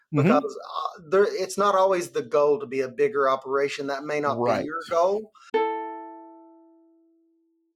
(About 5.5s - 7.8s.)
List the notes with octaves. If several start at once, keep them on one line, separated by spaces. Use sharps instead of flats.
E4 A4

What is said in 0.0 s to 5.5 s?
mm-hmm. because mm-hmm. uh, there, it's not always the goal to be a bigger operation. That may not right. be your goal,